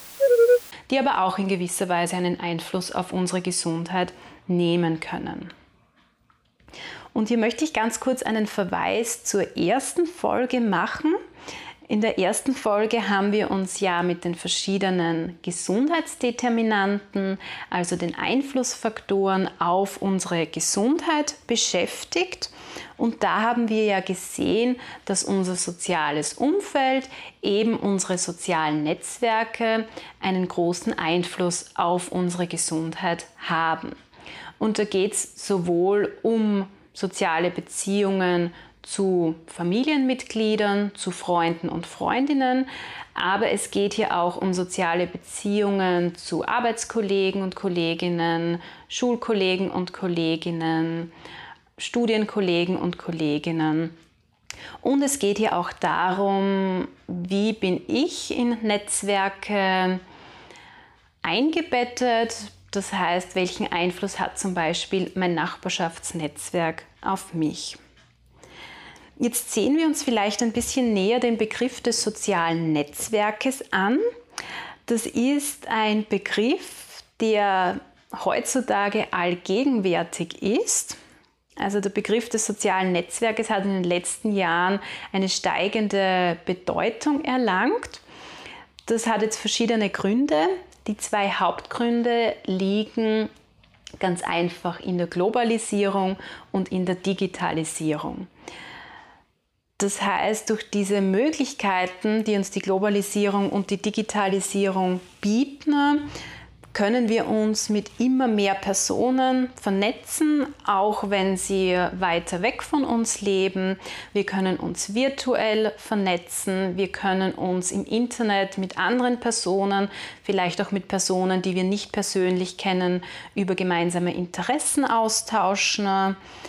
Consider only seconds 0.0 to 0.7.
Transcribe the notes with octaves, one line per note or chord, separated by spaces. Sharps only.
C#5
B4
A#4
B4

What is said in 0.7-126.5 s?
die aber auch in gewisser Weise einen Einfluss auf unsere Gesundheit nehmen können. Und hier möchte ich ganz kurz einen Verweis zur ersten Folge machen. In der ersten Folge haben wir uns ja mit den verschiedenen Gesundheitsdeterminanten, also den Einflussfaktoren auf unsere Gesundheit beschäftigt. Und da haben wir ja gesehen, dass unser soziales Umfeld, eben unsere sozialen Netzwerke, einen großen Einfluss auf unsere Gesundheit haben. Und da geht es sowohl um soziale Beziehungen zu Familienmitgliedern, zu Freunden und Freundinnen, aber es geht hier auch um soziale Beziehungen zu Arbeitskollegen und Kolleginnen, Schulkollegen und Kolleginnen, Studienkollegen und Kolleginnen. Und es geht hier auch darum, wie bin ich in Netzwerke eingebettet, das heißt, welchen Einfluss hat zum Beispiel mein Nachbarschaftsnetzwerk auf mich? Jetzt sehen wir uns vielleicht ein bisschen näher den Begriff des sozialen Netzwerkes an. Das ist ein Begriff, der heutzutage allgegenwärtig ist. Also der Begriff des sozialen Netzwerkes hat in den letzten Jahren eine steigende Bedeutung erlangt. Das hat jetzt verschiedene Gründe. Die zwei Hauptgründe liegen ganz einfach in der Globalisierung und in der Digitalisierung. Das heißt, durch diese Möglichkeiten, die uns die Globalisierung und die Digitalisierung bieten, können wir uns mit immer mehr Personen vernetzen, auch wenn sie weiter weg von uns leben. Wir können uns virtuell vernetzen, wir können uns im Internet mit anderen Personen, vielleicht auch mit Personen, die wir nicht persönlich kennen, über gemeinsame Interessen austauschen.